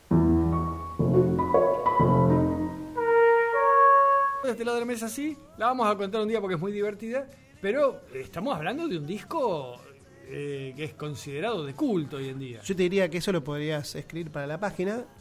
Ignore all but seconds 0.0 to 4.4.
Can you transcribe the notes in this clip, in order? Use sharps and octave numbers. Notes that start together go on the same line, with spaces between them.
E2
C#6
F1
F#4
B5
C#5
B5
F1
D#4
A#4
C#5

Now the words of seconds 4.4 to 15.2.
De este lado de la mesa sí. La vamos a contar un día porque es muy divertida. Pero estamos hablando de un disco eh, que es considerado de culto hoy en día. Yo te diría que eso lo podrías escribir para la página.